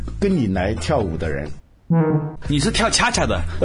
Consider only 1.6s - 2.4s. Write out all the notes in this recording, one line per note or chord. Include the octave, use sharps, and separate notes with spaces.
E3
D#3
D3